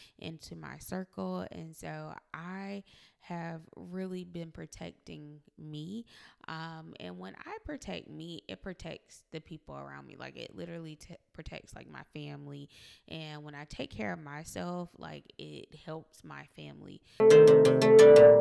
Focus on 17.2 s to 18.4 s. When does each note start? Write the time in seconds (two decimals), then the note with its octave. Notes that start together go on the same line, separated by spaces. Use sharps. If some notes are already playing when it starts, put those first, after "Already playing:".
Already playing: C3 A3
17.30 D#3 C5
17.47 C3
17.65 C3
17.82 A3
17.99 G3 D5
18.16 A#2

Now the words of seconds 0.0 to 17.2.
into my circle. And so I have really been protecting me. Um, and when I protect me, it protects the people around me. Like it literally t- protects like my family. And when I take care of myself, like it helps my family